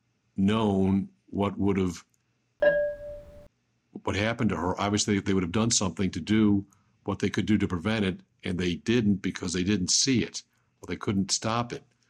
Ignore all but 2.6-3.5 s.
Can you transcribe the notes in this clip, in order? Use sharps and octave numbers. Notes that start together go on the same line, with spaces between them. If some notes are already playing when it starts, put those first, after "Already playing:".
D5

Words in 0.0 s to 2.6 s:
known what would have